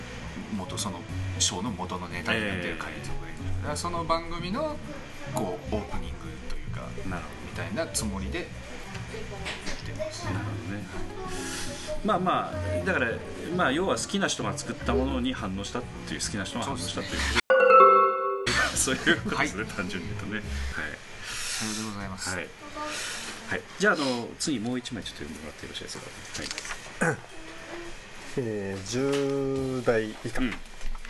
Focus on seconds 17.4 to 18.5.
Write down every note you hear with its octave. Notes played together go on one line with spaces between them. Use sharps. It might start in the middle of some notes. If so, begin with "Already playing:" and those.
C5
B4
A#4
G4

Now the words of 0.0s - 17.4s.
元そのショーの元のネタになってる海賊連中だからその番組のこうオープニングというかなるほみたいなつもりでやってます。どなるほどね。まあまあだからまあ要は好きな人が作ったものに反応したっていう好きな人が反応したという